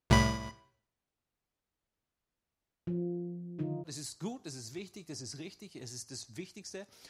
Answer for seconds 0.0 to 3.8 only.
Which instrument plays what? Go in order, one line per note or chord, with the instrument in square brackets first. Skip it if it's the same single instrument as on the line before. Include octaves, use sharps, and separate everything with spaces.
[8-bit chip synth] C2 A2 B5
[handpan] F3
D3 D#3 D#4 F4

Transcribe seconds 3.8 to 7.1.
Das ist gut, das ist wichtig, das ist richtig, es ist das Wichtigste.